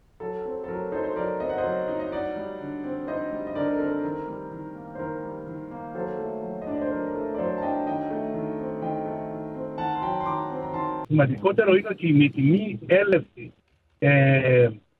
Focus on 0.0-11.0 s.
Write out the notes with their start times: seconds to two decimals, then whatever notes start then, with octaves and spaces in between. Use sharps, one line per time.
0.20 F#3 A4
0.45 C4
0.64 A4
0.68 F#3 A#4
0.92 D#4 A4 C5
1.04 C5
1.16 F#3 A#4 D5
1.40 C4 D#5
1.50 F#5
1.58 C5 D#5
1.64 F#3
1.88 D#4
2.00 D#5
2.12 D#4 D5 F#5
2.36 G3
2.60 D3
2.84 C4
3.07 D#4 C5 D#5
3.31 G3
3.47 D#5
3.55 D3 A#4 D5
3.68 A#4
3.74 A4
3.79 C4 A#4
3.92 A#4
4.04 D#3 A#4
4.28 G3
4.52 D#3
4.75 A#3
4.95 C5
4.99 D#3 A#4
5.23 G3
5.47 D#3
5.71 A#3
5.95 F#3 A4 C5
6.19 A3
6.43 F#3
6.62 D#5
6.67 D4 D5
6.82 C5
6.91 F#3 A#4
7.07 A#4
7.15 A3 A4
7.35 D5
7.38 F#3 A4 C5
7.58 A5
7.62 D4 D#5 G5
7.86 D#3 D#5 G5
8.11 A3
8.34 D#3
8.59 C4
8.82 D#3 D#5 G5
9.06 A3
9.31 D#3
9.54 C4
9.78 D#3 F#5 A5
9.95 C6
10.02 F#3 G5 A#5
10.20 C6
10.25 D#3 A#5 D6
10.50 C4
10.63 A#5
10.73 D#3 A5 C6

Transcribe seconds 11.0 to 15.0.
σημαντικότερο είναι ότι με τη μη έλευση ε,